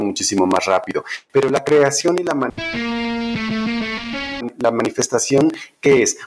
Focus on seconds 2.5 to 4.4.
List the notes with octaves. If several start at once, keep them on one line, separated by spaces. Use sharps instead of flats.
E4
A#3
A3
A3
A#3
A3
A#3
C#4